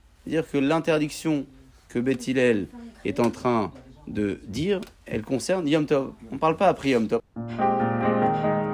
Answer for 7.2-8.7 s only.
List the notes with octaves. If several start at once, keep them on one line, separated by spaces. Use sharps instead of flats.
A#2
G#3 C4 G4
A#2
G#3 C4 G4
D#3
G#3 D#4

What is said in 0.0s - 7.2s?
C'est-à-dire que l'interdiction que Bet est en train de dire, elle concerne Yom Tov. On ne parle pas après Yom Tov.